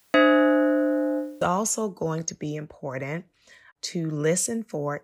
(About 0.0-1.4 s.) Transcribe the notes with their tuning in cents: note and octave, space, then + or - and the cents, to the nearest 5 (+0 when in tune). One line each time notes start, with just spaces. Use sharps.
D4 +25 C5 +0 E5 -10